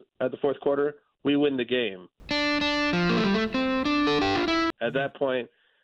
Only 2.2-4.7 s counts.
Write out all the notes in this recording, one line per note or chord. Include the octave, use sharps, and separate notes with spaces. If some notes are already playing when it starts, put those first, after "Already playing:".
D4
D4
F3
A#3
A3
G3
A3
C4
D4
A4
G4
F4
E4